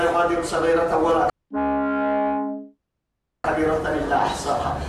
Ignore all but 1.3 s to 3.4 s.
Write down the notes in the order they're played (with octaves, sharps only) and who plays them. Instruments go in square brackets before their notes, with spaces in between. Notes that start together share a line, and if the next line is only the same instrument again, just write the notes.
[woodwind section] G#3 C#4